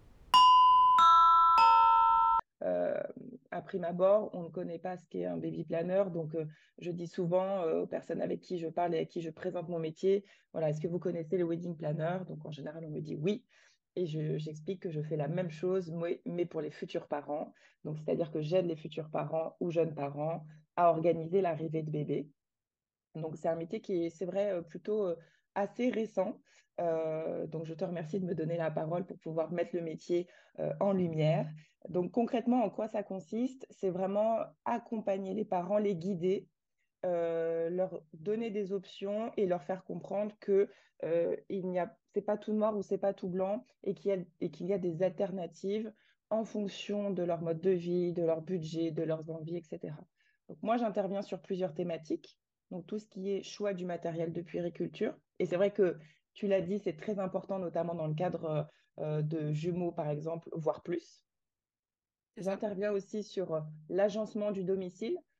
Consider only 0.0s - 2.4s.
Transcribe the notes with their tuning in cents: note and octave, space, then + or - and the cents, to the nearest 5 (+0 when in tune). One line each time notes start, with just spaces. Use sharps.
B5 +30
E6 +15
A#5 -30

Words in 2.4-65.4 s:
euh, à prime abord, on ne connaît pas ce qu'est un baby planner. Donc, je dis souvent aux personnes avec qui je parle et à qui je présente mon métier, voilà, est-ce que vous connaissez le wedding planner? Donc, en général, on me dit oui. Et j'explique que je fais la même chose, mais pour les futurs parents. Donc, c'est-à-dire que j'aide les futurs parents ou jeunes parents à organiser l'arrivée de bébé. Donc, c'est un métier qui est, c'est vrai, euh, plutôt euh, assez récent. Euh, donc, je te remercie de me donner la parole pour pouvoir mettre le métier en lumière. Donc, concrètement, en quoi ça consiste? C'est vraiment accompagner les parents, les guider, leur donner des options et leur faire comprendre que il n'y a, c'est pas tout noir ou c'est pas tout blanc et qu'il y a, et qu'il y a des alternatives en fonction de leur mode de vie, de leur budget, de leurs envies, etc. Donc, moi, j'interviens sur plusieurs thématiques donc tout ce qui est choix du matériel de puériculture. Et c'est vrai que tu l'as dit, c'est très important, notamment dans le cadre euh, de jumeaux, par exemple, voire plus. J'interviens aussi sur euh, l'agencement du domicile